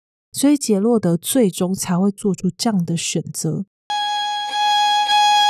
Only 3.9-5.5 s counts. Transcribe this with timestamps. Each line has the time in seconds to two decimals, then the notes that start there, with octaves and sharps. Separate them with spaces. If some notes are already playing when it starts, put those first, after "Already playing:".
Already playing: G#5
4.50 G#5
5.08 G#5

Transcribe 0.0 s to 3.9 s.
所以杰洛德最终才会做出这样的选择，